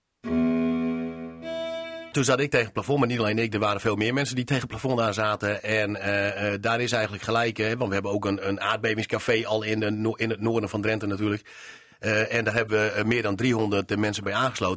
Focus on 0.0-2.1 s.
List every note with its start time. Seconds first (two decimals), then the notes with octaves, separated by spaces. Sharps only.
0.24 E2
1.43 E4